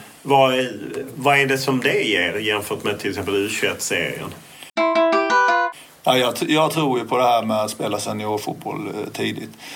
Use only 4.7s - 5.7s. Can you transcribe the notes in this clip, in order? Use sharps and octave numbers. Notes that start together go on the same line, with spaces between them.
E4 C6
E4
G4 D6
B4
F4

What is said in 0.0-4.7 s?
Vad, är, vad är det som det ger jämfört med till exempel U21-serien?